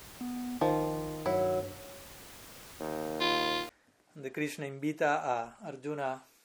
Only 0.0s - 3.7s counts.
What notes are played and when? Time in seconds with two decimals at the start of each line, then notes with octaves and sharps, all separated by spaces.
0.21 B3
0.61 A#1 D#3 F3
1.26 G2 F#3 E4
2.80 D#2
3.21 F4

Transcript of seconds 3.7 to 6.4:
Donde Krishna invita a Arjuna,